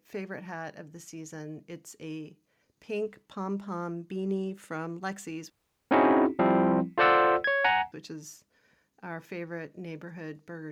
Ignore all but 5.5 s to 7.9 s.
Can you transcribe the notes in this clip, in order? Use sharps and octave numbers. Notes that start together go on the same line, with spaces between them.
C4 C#4 D#4 E4 F#4 G#4
F3 G3 C4 E4
F4 A4 C5 D5 F#5 E6
C#5 G#6
F#5 G#5 A#5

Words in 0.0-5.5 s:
favorite hat of the season. It's a pink pom pom beanie from Lexi's,